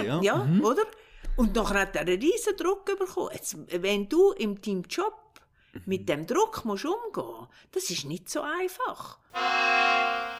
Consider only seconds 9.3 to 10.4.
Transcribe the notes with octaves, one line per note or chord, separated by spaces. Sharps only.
A#3 C4 F#4